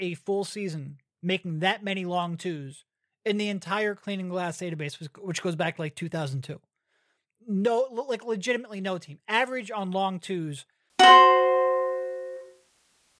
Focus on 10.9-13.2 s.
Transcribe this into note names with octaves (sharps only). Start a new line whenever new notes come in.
F#4 C5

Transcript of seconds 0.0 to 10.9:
a full season making that many long twos in the entire cleaning glass database, which- goes back to like 2002. No, like legitimately no team. Average on long twos